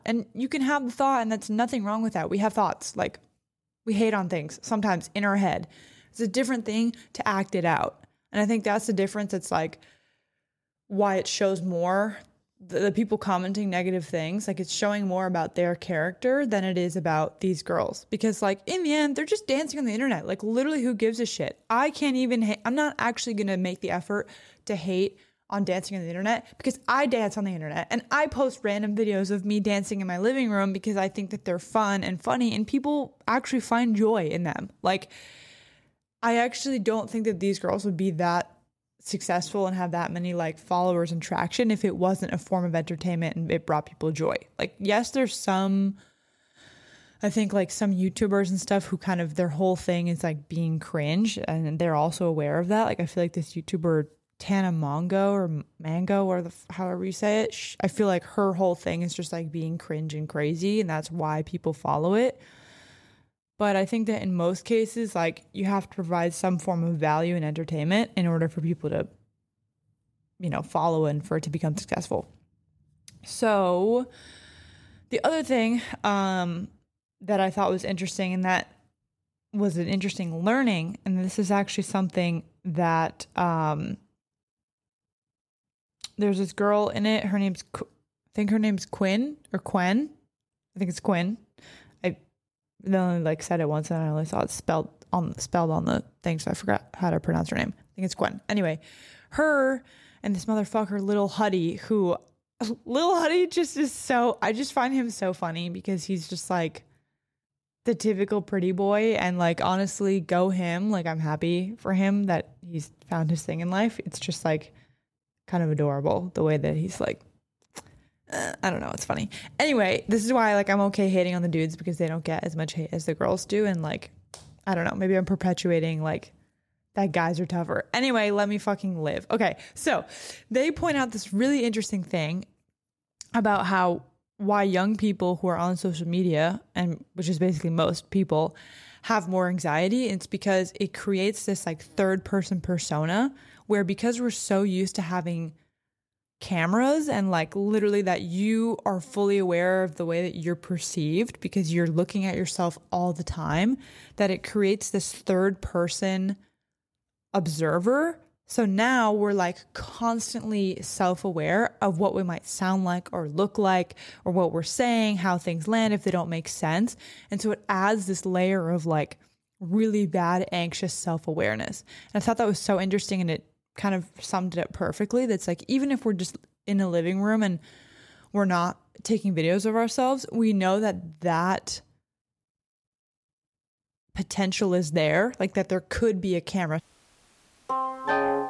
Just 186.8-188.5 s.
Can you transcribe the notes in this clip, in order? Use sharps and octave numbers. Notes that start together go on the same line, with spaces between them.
C4
C#3 D#5 G5 A5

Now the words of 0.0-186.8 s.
And you can have the thought, and that's nothing wrong with that. We have thoughts. Like we hate on things sometimes in our head. It's a different thing to act it out. And I think that's the difference. It's like why it shows more the, the, people commenting negative things like it's showing more about their character than it is about these girls. Because like in the end they're just dancing on the internet. Like literally who gives a shit? I can't even ha- i'm not actually to make the effort to hate on dancing on the internet because i dance on the internet and i post random videos of me dancing in my living room because i think that they're fun and funny and people actually find joy in them. Like i actually don't think that these girls would be that successful and have that many like followers and traction if it wasn't a form of entertainment and it brought people joy. Like, yes, there's some, I think like some YouTubers and stuff who kind of their whole thing is like being cringe and they're also aware of that. Like, I feel like this YouTuber, Tana Mongo or Mango or the, however you say it, I feel like her whole thing is just like being cringe and crazy and that's why people follow it. But I think that in most cases, like you have to provide some form of value and entertainment in order for people to, you know, follow and for it to become successful. So the other thing um, that I thought was interesting and that was an interesting learning, and this is actually something that um, there's this girl in it. Her name's, I think her name's Quinn or Quen. I think it's Quinn. They only like said it once and I only saw it spelled on spelled on the thing, so I forgot how to pronounce her name. I think it's Gwen. Anyway, her and this motherfucker, Little Huddy, who Little Huddy just is so I just find him so funny because he's just like the typical pretty boy and like honestly go him like i'm happy for him that he's found his thing in life it's just like kind of adorable the way that he's like uh, I don't know. It's funny. Anyway, this is why like I'm okay hating on the dudes because they don't get as much hate as the girls do, and like I don't know. Maybe I'm perpetuating like that guys are tougher. Anyway, let me fucking live. Okay, so they point out this really interesting thing about how why young people who are on social media and which is basically most people have more anxiety it's because it creates this like third person persona where because we're so used to having cameras and like literally that you are fully aware of the way that you're perceived because you're looking at yourself all the time, that it creates this third person observer So now we're like constantly self aware of what we might sound like or look like or what we're saying, how things land if they don't make sense. And so it adds this layer of like really bad, anxious self awareness. And I thought that was so interesting and it kind of summed it up perfectly. That's like, even if we're just in a living room and we're not taking videos of ourselves, we know that that potential is there, like that there could be a camera.